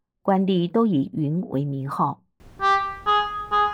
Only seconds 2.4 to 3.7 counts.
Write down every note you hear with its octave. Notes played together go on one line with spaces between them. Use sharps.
G4
G#4
G#4